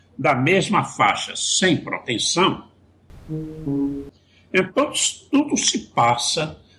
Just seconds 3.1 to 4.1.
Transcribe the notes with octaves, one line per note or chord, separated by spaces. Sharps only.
D#3
C#3